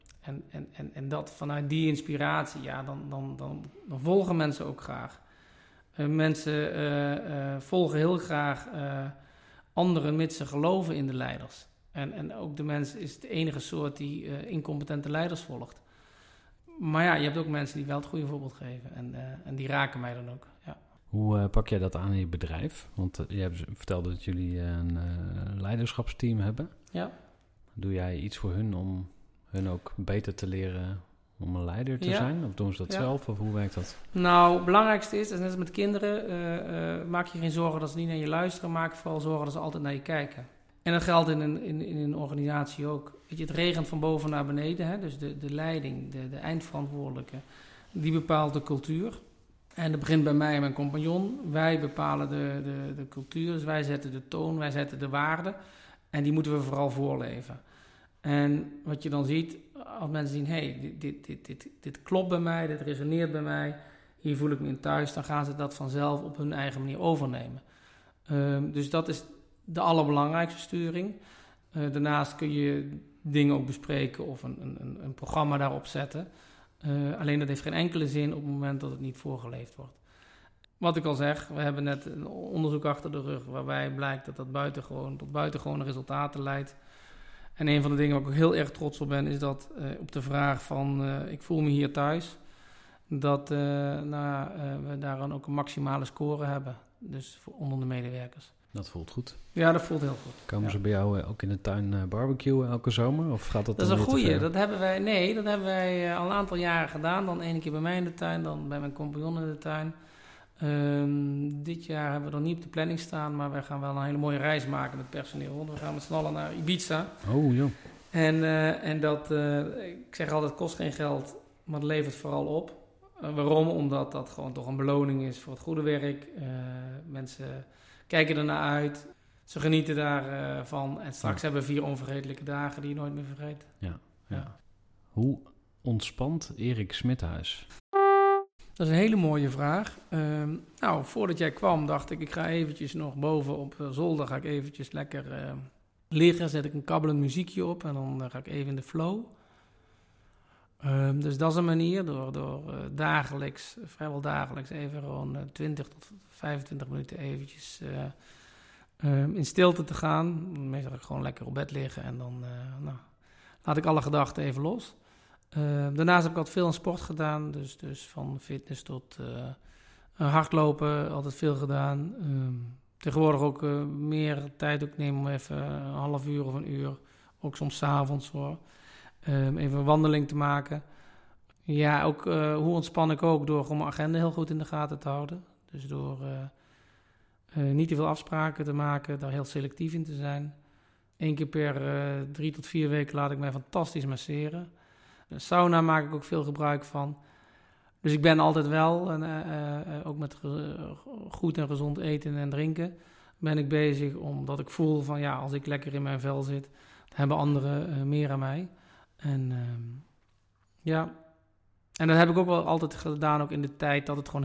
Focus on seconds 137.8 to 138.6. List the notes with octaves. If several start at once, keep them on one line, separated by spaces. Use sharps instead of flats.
G4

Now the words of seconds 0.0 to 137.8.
En, en, en, en dat vanuit die inspiratie, ja, dan, dan, dan, dan volgen mensen ook graag. Uh, mensen uh, uh, volgen heel graag anderen mits ze geloven in de leiders. En, en ook de mens is de enige soort die incompetente leiders volgt. Maar ja, je hebt ook mensen die wel het goede voorbeeld geven. En, en die raken mij dan ook. Hoe pak jij dat aan in je bedrijf? Want je hebt verteld dat jullie een leiderschapsteam hebben. Ja. Doe jij iets voor hun om hun ook beter te leren om een leider te zijn? Of doen ze dat zelf? Of hoe werkt dat? Nou, het belangrijkste is, net als met kinderen, uh, uh, maak je geen zorgen dat ze niet naar je luisteren. Maak vooral zorgen dat ze altijd naar je kijken. En dat geldt in een, in, in een organisatie ook. Weet je, het regent van boven naar beneden. Hè? Dus de, de leiding, de, de eindverantwoordelijke, die bepaalt de cultuur. En dat begint bij mij en mijn compagnon. Wij bepalen de, de, de cultuur, dus wij zetten de toon, wij zetten de waarden. En die moeten we vooral voorleven. En wat je dan ziet, als mensen zien, hé, hey, dit, dit, dit, dit, klopt bij mij, dit resoneert bij mij, hier voel ik me in thuis, dan gaan ze dat vanzelf op hun eigen manier overnemen. Um, dus dat is de allerbelangrijkste sturing. Uh, daarnaast kun je dingen ook bespreken of een, een, een programma daarop zetten. Uh, alleen dat heeft geen enkele zin op het moment dat het niet voorgeleefd wordt. Wat ik al zeg, we hebben net een onderzoek achter de rug waarbij blijkt dat dat buitengewoon, tot buitengewone resultaten leidt. En een van de dingen waar ik ook heel erg trots op ben, is dat uh, op de vraag van uh, ik voel me hier thuis, dat nou, we daar dan ook een maximale score hebben. Dus voor onder de medewerkers. Dat voelt goed. Ja, dat voelt heel goed. Komen ja. ze bij jou ook in de tuin barbecuen elke zomer? Of gaat dat Dat is een goeie. Dat hebben wij, nee, dat hebben wij al een aantal jaren gedaan. Dan één keer bij mij in de tuin, dan bij mijn compagnon in de tuin. Um, dit jaar hebben we nog niet op de planning staan, maar we gaan wel een hele mooie reis maken met personeel. We gaan met z'n allen naar Ibiza. Oh, joh. En, uh, en dat, uh, ik zeg altijd, het kost geen geld, maar het levert vooral op. Uh, waarom? Omdat dat gewoon toch een beloning is voor het goede werk. mensen kijken ernaar uit, ze genieten daarvan. en straks ja. hebben we vier onvergetelijke dagen die je nooit meer vergeet. Ja, ja. Hoe ontspant Erik Smithuis?